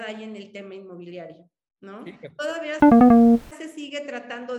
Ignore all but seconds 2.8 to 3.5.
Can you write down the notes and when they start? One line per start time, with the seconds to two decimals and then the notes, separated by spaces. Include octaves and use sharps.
2.82 D4
2.92 A#3
3.01 B3
3.10 A#3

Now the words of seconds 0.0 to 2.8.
hay en el tema inmobiliario, ¿no? Todavía